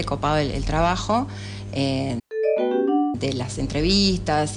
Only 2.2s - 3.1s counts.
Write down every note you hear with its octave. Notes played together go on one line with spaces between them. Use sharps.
A4
D5 D#5
A3 B3 F#4 B4 G5
C#4 G4
D4 F#5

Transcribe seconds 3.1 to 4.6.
de las entrevistas